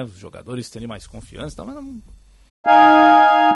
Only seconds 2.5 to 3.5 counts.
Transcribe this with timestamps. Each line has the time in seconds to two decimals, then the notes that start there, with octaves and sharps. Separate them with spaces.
2.67 D#4 F5 G#5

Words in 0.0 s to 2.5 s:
Os jogadores terem mais confiança. Então, mas não,